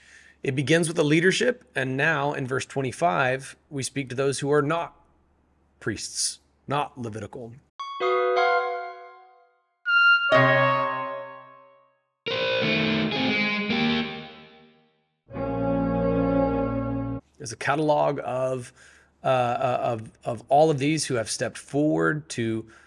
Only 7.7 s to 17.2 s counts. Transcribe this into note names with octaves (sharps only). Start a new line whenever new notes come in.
C#6
F#4 B4 F5 D#6 C7
B4 F5 F#5 C6 F6 G#6
F6
C3 C#5 D#5
A#4 C5
D#3 A3
C4 G#4
G#3
A#3 G4
A#1 A#2 F3 C#4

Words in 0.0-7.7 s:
It begins with the leadership, and now in verse 25, we speak to those who are not priests, not Levitical.